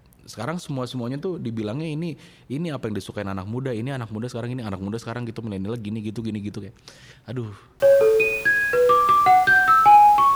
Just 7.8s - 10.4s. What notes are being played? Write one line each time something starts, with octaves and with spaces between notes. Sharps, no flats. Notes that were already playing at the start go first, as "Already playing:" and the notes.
C#5
A4
D#7
G#6
B4
D6
D6
F#5
G6
E6
G#5
C#6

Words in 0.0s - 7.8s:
sekarang semua semuanya tuh dibilangnya ini ini apa yang disukain anak muda ini anak muda sekarang ini anak muda sekarang gitu milenial gini gitu gini gitu kayak aduh